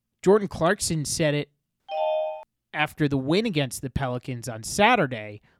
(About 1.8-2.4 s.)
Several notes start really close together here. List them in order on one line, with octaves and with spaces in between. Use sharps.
G5 D#5 F5 A5